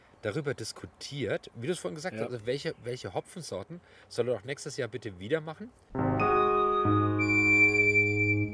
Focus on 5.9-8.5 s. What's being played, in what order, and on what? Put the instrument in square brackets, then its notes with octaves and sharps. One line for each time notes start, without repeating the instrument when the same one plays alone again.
[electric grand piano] G#1 C3
[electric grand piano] G#3 F#4 D#7 [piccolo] D#6
[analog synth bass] G#2
[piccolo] D7